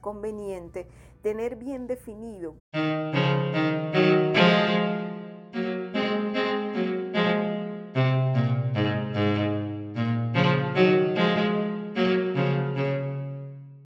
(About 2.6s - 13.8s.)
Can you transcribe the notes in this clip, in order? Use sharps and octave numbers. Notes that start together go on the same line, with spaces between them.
D#3
C#3 F3
D#3
D#3 F#3
F3 G#3
F#3 A#3
G#3 C4
G#3 C4
F#3 A#3
F3 G#3
C3
A#2
G#2
G#2
A#2
C#3 F3
D#3 F#3
F3 G#3
F#3 A#3
C#3 F3
C#3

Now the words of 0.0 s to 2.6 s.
conveniente tener bien definido